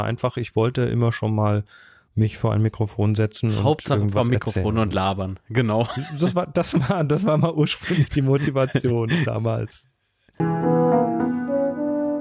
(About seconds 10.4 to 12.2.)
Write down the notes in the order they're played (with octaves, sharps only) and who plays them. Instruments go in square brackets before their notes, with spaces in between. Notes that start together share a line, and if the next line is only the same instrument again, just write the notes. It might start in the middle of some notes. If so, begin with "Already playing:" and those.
Already playing: [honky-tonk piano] E3 G#3
[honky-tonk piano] E3 [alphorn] B3
[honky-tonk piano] A#3
B3
[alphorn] C#4
D4